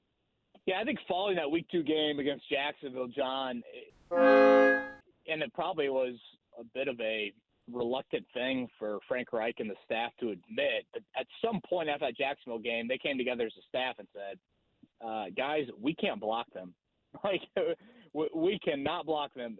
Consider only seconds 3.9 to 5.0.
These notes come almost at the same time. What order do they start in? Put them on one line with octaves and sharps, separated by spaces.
F3 C#4 A3 G#4